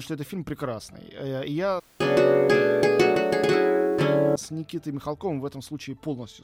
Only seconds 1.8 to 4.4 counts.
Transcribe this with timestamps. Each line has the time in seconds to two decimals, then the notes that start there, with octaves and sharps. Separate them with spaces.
2.00 C#3 F#3 B3 D4 G#4
2.17 F#4
2.50 B2 A3 D4 G#4
2.83 G#4
2.99 F#3 A3 D4 F#4
3.16 F#4
3.32 G#4
3.43 G#4
3.49 F#3 C#4 E4 F#4
3.98 D3 F#3 C#4 E4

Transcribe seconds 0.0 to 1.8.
что это фильм прекрасный. Э, и Я